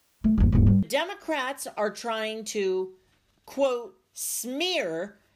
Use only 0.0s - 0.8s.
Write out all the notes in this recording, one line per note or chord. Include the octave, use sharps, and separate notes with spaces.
A3
G1 D#2
D#1 G#2
G3